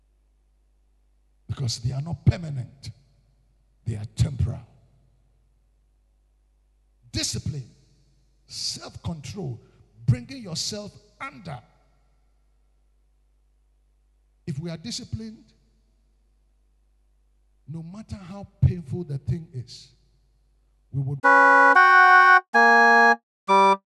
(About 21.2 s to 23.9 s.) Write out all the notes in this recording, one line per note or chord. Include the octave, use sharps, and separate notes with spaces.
C#4 B4
F#4 F#5 G5
A#3 G#5
G3 D6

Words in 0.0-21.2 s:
Because they are not permanent, they are temporal. Discipline, self control, bringing yourself under. If we are disciplined, no matter how painful the thing is, we would